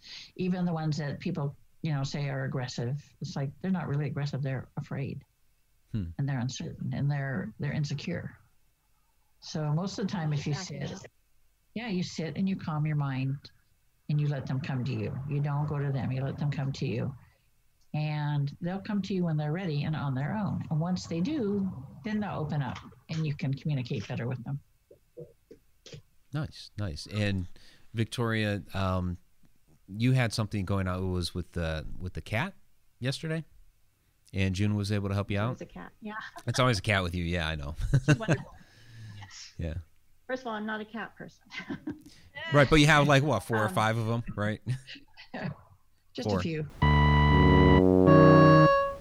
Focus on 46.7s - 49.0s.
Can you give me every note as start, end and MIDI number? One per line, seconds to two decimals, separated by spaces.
46.82 47.78 38
46.82 47.78 83
47.31 48.64 42
48.07 48.66 51
48.07 48.95 73